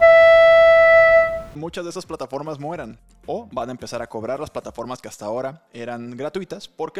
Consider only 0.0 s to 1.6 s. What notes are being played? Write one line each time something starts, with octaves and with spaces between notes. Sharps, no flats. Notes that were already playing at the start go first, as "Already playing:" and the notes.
E5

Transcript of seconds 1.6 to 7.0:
muchas de esas plataformas mueran o van a empezar a cobrar las plataformas que hasta ahora eran gratuitas porque